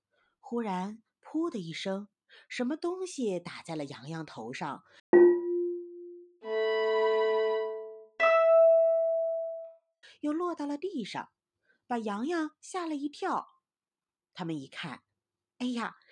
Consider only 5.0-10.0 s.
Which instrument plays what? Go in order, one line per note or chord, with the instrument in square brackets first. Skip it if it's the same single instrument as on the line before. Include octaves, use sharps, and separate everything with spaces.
[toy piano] F4
[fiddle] A3 B5
[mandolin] E5 E6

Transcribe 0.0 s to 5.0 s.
忽然“噗”的一声，什么东西打在了洋洋头上，